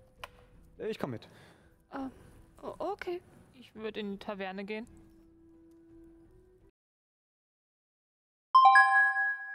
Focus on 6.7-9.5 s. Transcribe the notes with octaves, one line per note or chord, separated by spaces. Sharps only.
C6
G5
G#6